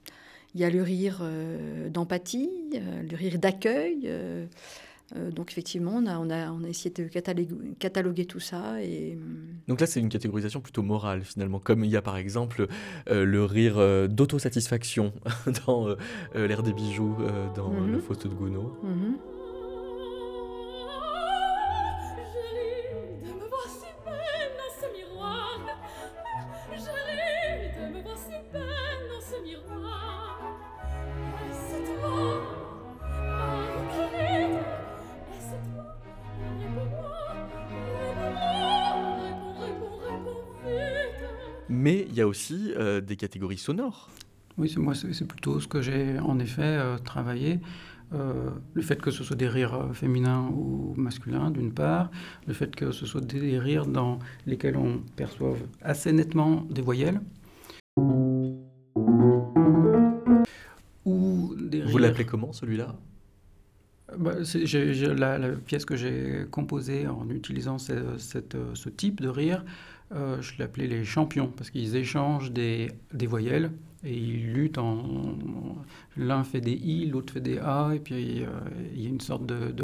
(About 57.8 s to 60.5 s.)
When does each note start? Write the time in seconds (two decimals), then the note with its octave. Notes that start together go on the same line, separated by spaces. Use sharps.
57.97 C#3
58.09 C3
58.96 A2
59.07 A#2
59.20 B2
59.56 E3
59.65 D#3
59.74 E3
59.84 A3
59.93 A#3
60.26 B3
60.30 A#3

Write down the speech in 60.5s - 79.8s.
ou des Vous l'appelez comment celui-là? Bah, la, pièce que j'ai composée en utilisant ce type de rire, je l'appelais les champions, parce qu'ils échangent des, des voyelles et ils luttent en. L'un fait des I, l'autre fait des A, et puis euh, il y a une sorte de,